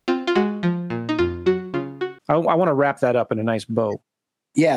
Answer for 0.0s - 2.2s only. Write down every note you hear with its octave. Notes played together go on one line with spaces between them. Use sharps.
C4 F4
F4
G#3 F#4
F3
A#2
D#4
F2 F4
F#3 F#4
C#3 F4
F#4